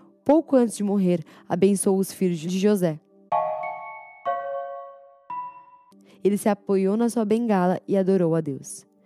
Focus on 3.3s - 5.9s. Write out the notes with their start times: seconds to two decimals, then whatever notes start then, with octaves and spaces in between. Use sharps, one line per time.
3.32 D#5 F5 F#5 G#5 A5 C#6
3.63 C#7
4.25 C#5 F5 C#6
5.30 B5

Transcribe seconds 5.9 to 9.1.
Ele se apoiou na sua bengala e adorou a Deus.